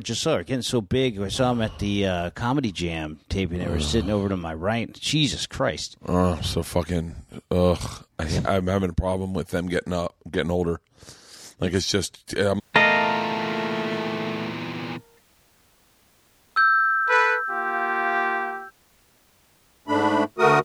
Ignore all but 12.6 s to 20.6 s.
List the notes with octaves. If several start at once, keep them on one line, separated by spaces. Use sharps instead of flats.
E2 A#2 A3 A#4 D#5 F5 A5
E6 G6
A4 B4
A#3 F4 G4
G#2 A3 D4 B5
D2 A3 F#4 A#4 D#6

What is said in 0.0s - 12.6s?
I just saw are getting so big. I saw them at the uh, comedy jam taping. They were sitting over to my right. Jesus Christ! Oh, so fucking. Ugh. I, I'm having a problem with them getting up, getting older. Like it's just. I'm